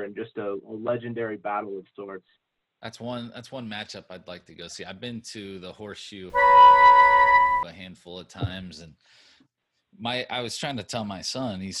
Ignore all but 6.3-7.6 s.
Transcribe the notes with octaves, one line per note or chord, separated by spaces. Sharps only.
B4 C#5 A#5 B5